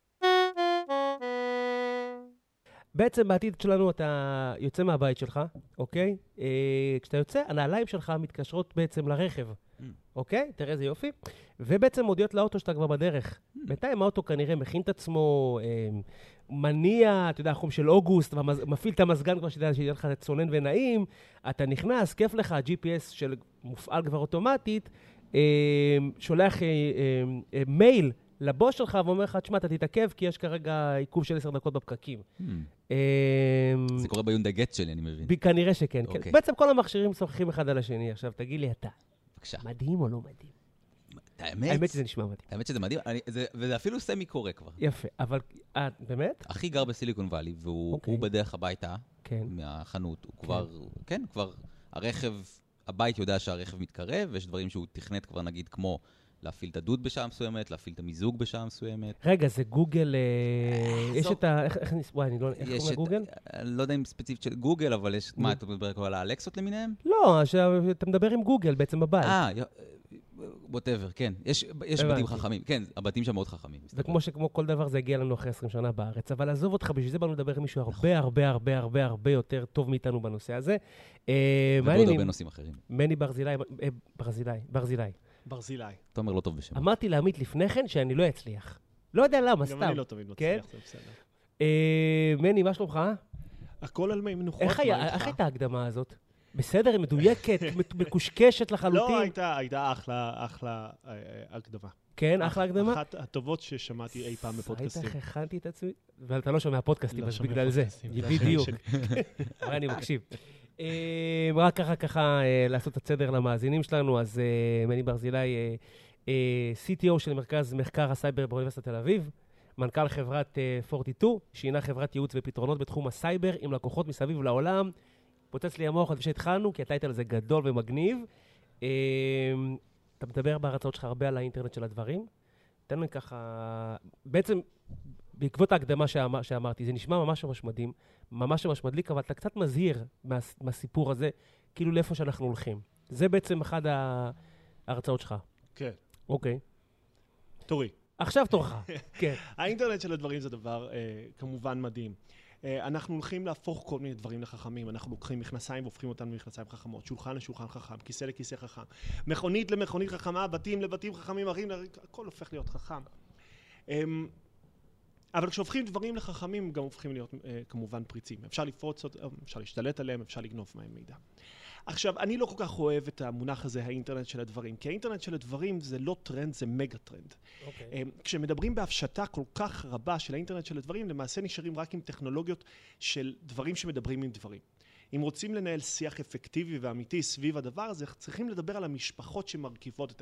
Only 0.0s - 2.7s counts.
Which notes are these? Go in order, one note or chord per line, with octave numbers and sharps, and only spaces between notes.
F#4
F4
C#4
B3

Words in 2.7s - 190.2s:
בעצם בעתיד שלנו אתה יוצא מהבית שלך, אוקיי? אה, כשאתה יוצא, הנעליים שלך מתקשרות בעצם לרכב, Mm. אוקיי? תראה איזה יופי. ובעצם מודיעות לאוטו שאתה כבר בדרך. בינתיים האוטו כנראה מכין את עצמו, אה, מניע, אתה יודע, חום של אוגוסט, ומפעיל את המזגן כבר שיהיה לך צונן ונעים, אתה נכנס, כיף לך, ה-GPS של מופעל כבר אוטומטית, אה, שולח אה, אה, אה, מייל לבוס שלך ואומר לך, תשמע, אתה תתעכב כי יש כרגע עיכוב של עשר דקות בפקקים. Hmm. זה קורה ביונדה גט שלי, אני מבין. כנראה שכן. כן. אוקיי. בעצם כל המכשירים משוחחים אחד על השני. עכשיו, תגיד לי אתה. מדהים או לא מדהים? האמת, האמת שזה נשמע מדהים. האמת שזה מדהים, אני- זה- וזה אפילו סמי קורה כבר. יפה, אבל, אה, באמת? אחי גר בסיליקון וואלי, והוא אוקיי. הוא בדרך הביתה כן. מהחנות. הוא כבר, כן, כבר, הרכב, הבית יודע שהרכב מתקרב, ויש דברים שהוא תכנת כבר, נגיד, כמו להפעיל את הדוד בשעה מסוימת, להפעיל את המיזוג בשעה מסוימת. רגע, זה גוגל, אה, יש עזוב. את ה... איך, נס- וואי, אני לא... איך יש קוראים לגוגל? אני לא יודע אם ספציפית של גוגל, אבל יש, מה, אתה מדבר כבר על האלקסות למיניהם? לא, שאתה מדבר עם גוגל בעצם בבית. אה, ווטאבר, כן. יש יש. בתים חכמים, כן, הבתים שם מאוד חכמים. וכמו שכמו כל דבר זה הגיע לנו אחרי 20 שנה בארץ, אבל עזוב אותך, בשביל זה באנו לדבר עם מישהו נכון. הרבה הרבה הרבה הרבה הרבה יותר טוב מאיתנו בנושא הזה. אה, מה ובעוד? הרבה נושאים אחרים. מני ברזילי, אה, ברזילי, ברזילי. ברזילי. תומר לא טוב בשם. אמרתי לעמית לפני כן שאני לא אצליח. לא יודע למה, גם סתם. אני לא תמיד כן? מצליח, זה בסדר. אה, מני, מה שלומך? הכל על מי מנוחות? איך הייתה ההקדמה הזאת? בסדר, היא מדויקת, מק- מקושקשת לחלוטין. לא, הייתה הייתה אחלה, אחלה אה, אה, הקדמה. כן, אחלה הקדמה. אחת הטובות ששמעתי אי פעם בפודקאסטים. ראית איך הכנתי את עצמי? ואתה לא שומע פודקאסטים, לא אז בגלל זה. בדיוק. אבל אני מקשיב. אה, רק ככה, ככה, לעשות את הסדר למאזינים שלנו, אז מני ברזילי, CTO של מרכז מחקר הסייבר באוניברסיטת תל אביב, מנכ"ל חברת אה, 42, שהינה חברת ייעוץ ופתרונות בתחום הסייבר עם לקוחות מסביב לעולם. פוצץ לי המוח עוד כשהתחלנו, כי הטייטל הזה גדול ומגניב. אה, אתה מדבר בהרצאות שלך הרבה על האינטרנט של הדברים. תן לי ככה... בעצם, בעקבות ההקדמה שאמר, שאמרתי, זה נשמע ממש ממש מדהים, ממש ממש מדליק, אבל אתה קצת מזהיר מה, מהסיפור הזה, כאילו לאיפה שאנחנו הולכים. זה בעצם אחד ההרצאות שלך. כן. אוקיי. תורי. עכשיו תורך. כן. האינטרנט של הדברים זה דבר אה, כמובן מדהים. אה, אנחנו הולכים להפוך כל מיני דברים לחכמים. אנחנו לוקחים מכנסיים והופכים אותם למכנסיים חכמות, שולחן לשולחן חכם, כיסא לכיסא חכם, מכונית למכונית חכמה, בתים לבתים חכמים, אחים, הכל הופך להיות חכם. אה, אבל כשהופכים דברים לחכמים, גם הופכים להיות אה, כמובן פריצים. אפשר לפרוץ, אפשר להשתלט עליהם, אפשר לגנוב מהם מידע. עכשיו, אני לא כל כך אוהב את המונח הזה, האינטרנט של הדברים, כי האינטרנט של הדברים זה לא טרנד, זה מגה טרנד. אוקיי. כשמדברים בהפשטה כל כך רבה של האינטרנט של הדברים, למעשה נשארים רק עם טכנולוגיות של דברים שמדברים עם דברים. אם רוצים לנהל שיח אפקטיבי ואמיתי סביב הדבר הזה, צריכים לדבר על המשפחות שמרכיבות את